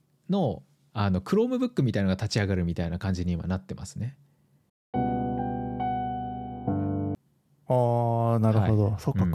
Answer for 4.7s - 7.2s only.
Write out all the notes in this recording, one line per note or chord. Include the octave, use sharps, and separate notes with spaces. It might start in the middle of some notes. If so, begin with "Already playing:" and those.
C#2 B2 G3 B3 F#5
G5
F#5
G2 D3 A3